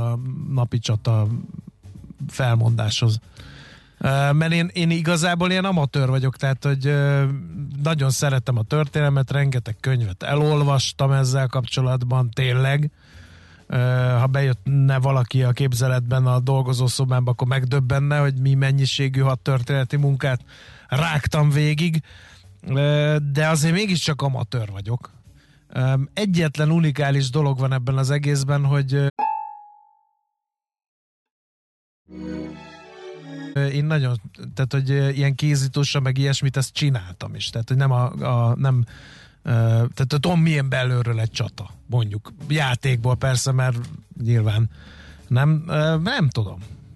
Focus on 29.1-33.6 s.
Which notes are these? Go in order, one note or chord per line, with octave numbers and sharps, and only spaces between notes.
G#5 A5
D#2 F#3 D#4 B4 C#7
E5 G#5 A5
F#4 A4 D5 G5 D6
D#3 C#4 G#6 A#6